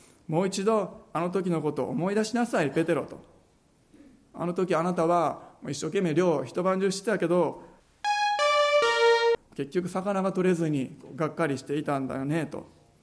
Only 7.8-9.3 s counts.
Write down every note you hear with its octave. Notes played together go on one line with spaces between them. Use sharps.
G#5
D5
A#4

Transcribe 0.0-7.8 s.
もう一度あの時のことを思い出しなさいペテロと。あの時あなたは一生懸命漁を一晩中してたけど